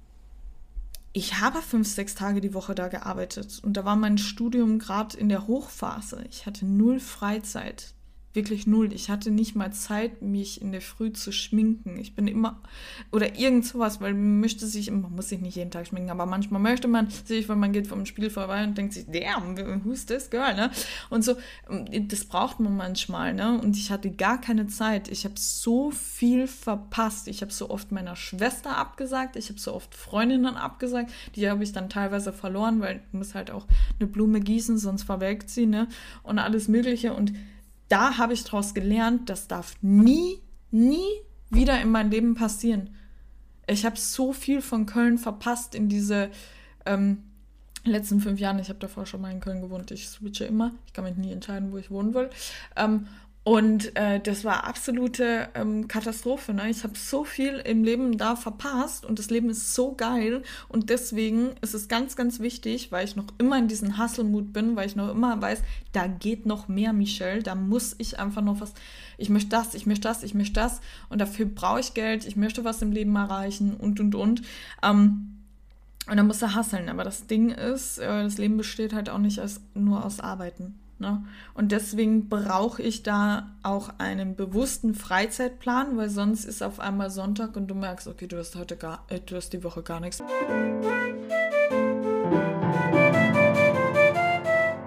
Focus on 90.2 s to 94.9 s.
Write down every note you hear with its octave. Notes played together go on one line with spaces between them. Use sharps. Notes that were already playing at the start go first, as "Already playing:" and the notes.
Already playing: B3 D4
C5
D4
A3 C4 B4
A4
B4
E5
D5
A3 C4 C5
A4
F3
E3 G3 B4
D3 F3
B4
C3 E3 D5
A2 E5
G2 D5
D5
C5
D5
F5
E5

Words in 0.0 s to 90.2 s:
ich habe fünf, sechs Tage die Woche da gearbeitet und da war mein Studium gerade in der Hochphase. Ich hatte null Freizeit. Wirklich null. Ich hatte nicht mal Zeit, mich in der Früh zu schminken. Ich bin immer, oder irgend sowas, weil man möchte sich, man muss sich nicht jeden Tag schminken, aber manchmal möchte man sich, weil man geht vom Spiel vorbei und denkt sich, damn, who's this girl, ne? Und so, das braucht man manchmal, ne? Und ich hatte gar keine Zeit. Ich habe so viel verpasst. Ich habe so oft meiner Schwester abgesagt, ich habe so oft Freundinnen abgesagt. Die habe ich dann teilweise verloren, weil ich muss halt auch eine Blume gießen, sonst verwelkt sie, ne? Und alles Mögliche. Und da habe ich daraus gelernt, das darf nie, nie wieder in mein Leben passieren. Ich habe so viel von Köln verpasst in diese ähm, letzten fünf Jahren. Ich habe davor schon mal in Köln gewohnt. Ich switche immer. Ich kann mich nie entscheiden, wo ich wohnen will. Ähm, und äh, das war absolute ähm, Katastrophe. Ne? Ich habe so viel im Leben da verpasst und das Leben ist so geil. Und deswegen ist es ganz, ganz wichtig, weil ich noch immer in diesem Hustle-Mut bin, weil ich noch immer weiß, da geht noch mehr, Michelle. Da muss ich einfach noch was. Ich möchte das, ich möchte das, ich möchte das. Und dafür brauche ich Geld. Ich möchte was im Leben erreichen und, und, und. Ähm, und dann muss er hasseln. Aber das Ding ist, äh, das Leben besteht halt auch nicht als, nur aus Arbeiten. Ne? Und deswegen brauche ich da auch einen bewussten Freizeitplan, weil sonst ist auf einmal Sonntag und du merkst, okay, du hast heute gar, äh, du hast die Woche gar nichts